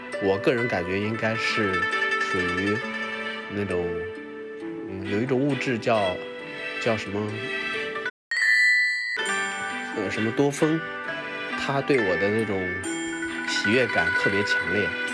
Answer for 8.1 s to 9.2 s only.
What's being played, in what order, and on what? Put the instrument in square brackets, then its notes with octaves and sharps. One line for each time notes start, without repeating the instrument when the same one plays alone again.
[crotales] A#6
B6
A6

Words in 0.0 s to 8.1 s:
我个人感觉应该是属于那种，嗯，有一种物质叫叫什么？